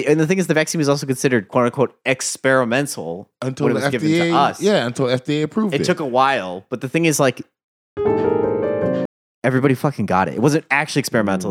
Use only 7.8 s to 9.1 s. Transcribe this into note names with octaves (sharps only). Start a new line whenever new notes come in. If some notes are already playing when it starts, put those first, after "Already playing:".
G#4
A#1 G#2 E3 G4 A4
G#4 A#4
A#4 C5
C5 D5
C3 D#3 F#3 C5 D5